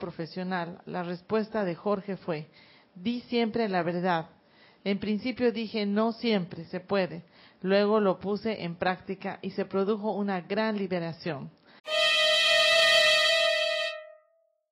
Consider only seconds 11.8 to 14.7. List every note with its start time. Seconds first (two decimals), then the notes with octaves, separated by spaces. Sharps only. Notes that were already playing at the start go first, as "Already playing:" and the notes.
11.91 D#5 E5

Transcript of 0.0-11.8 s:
profesional. La respuesta de Jorge fue, di siempre la verdad. En principio dije, no siempre se puede. Luego lo puse en práctica y se produjo una gran liberación.